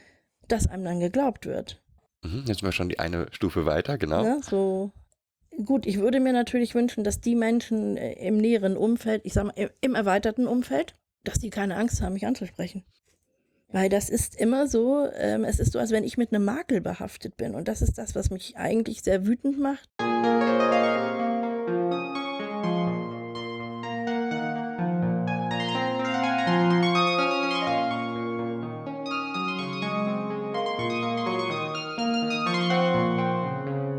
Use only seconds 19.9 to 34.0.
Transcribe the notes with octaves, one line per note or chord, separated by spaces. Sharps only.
A#2 G#4
A#3 A#4
C#5
A#2 C5
D#5
A#3 F5
C#6
C3
A#3
A#3
F3
C#4 D#6
C#4 C#6
G#3
F3 C6
A#2
A#2
A#2 C6
A#2
A#3 A#5
A#3 F#5
D#3 F#5
A#3
F3
A#2
A#2 G#5
A#2 A#5
C6
A#5
C4
C4
F5
F#5
C4 G#5
A#5
F3 C6
F3 C6
C#6
F3 D#6
D#6
C#4 F6
D#6
C#4 D#6
C6
C#6
D#5
A#2 F5
A#2 C#6
A#2
A#2
D#3
C#4
D#6
C#4 F6
F#3 D#6
C6
C#3 C#6
D#6
G#3 C#6
C4
G#3
A#3 C6
C6
A#2 C#6
D#6
A#3 C#6
C6
F#3 C#6
C#6
D#3 D#6
D#3 F6
A#3 F6
F6
D#3
D#6
F3 C#6
C6
C#6
C4 F#5
A#2
C4
C#3
C#3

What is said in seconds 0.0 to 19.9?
dass einem dann geglaubt wird. Mhm, jetzt sind wir schon die eine Stufe weiter, genau. Ne? So gut, ich würde mir natürlich wünschen, dass die Menschen äh, im näheren Umfeld, ich sag mal, im, im erweiterten Umfeld, dass die keine Angst haben, mich anzusprechen. Weil das ist immer so, ähm, es ist so, als wenn ich mit einem Makel behaftet bin. Und das ist das, was mich eigentlich sehr wütend macht.